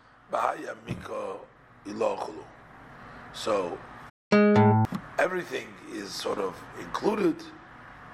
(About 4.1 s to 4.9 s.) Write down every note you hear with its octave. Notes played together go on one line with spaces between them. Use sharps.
G#3
A2